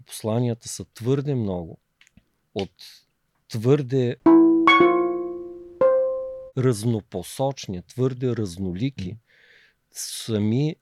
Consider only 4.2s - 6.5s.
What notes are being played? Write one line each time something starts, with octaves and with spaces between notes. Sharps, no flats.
E4
C#6
F4
C5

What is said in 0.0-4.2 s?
посланията са твърде много, от твърде